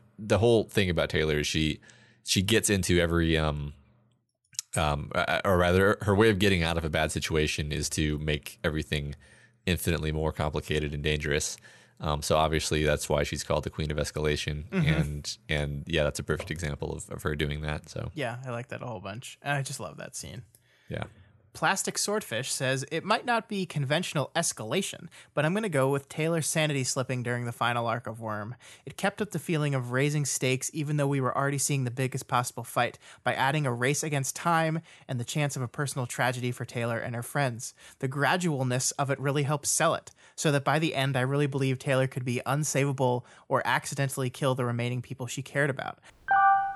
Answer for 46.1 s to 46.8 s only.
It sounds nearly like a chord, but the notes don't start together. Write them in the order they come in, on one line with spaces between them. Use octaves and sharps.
G6 G5 F#6 D6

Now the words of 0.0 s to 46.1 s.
The whole thing about Taylor is she she gets into every um um uh, or rather her way of getting out of a bad situation is to make everything infinitely more complicated and dangerous. Um, so obviously that's why she's called the queen of escalation, and and yeah, that's a perfect example of, of her doing that. So yeah i like that a whole bunch. And i just love that scene. Yeah, Plastic Swordfish says it might not be conventional escalation, but I'm going to go with Taylor's sanity slipping during the final arc of Worm. It kept up the feeling of raising stakes even though we were already seeing the biggest possible fight by adding a race against time and the chance of a personal tragedy for Taylor and her friends. The gradualness of it really helped sell it, so that by the end I really believe Taylor could be unsavable or accidentally kill the remaining people she cared about.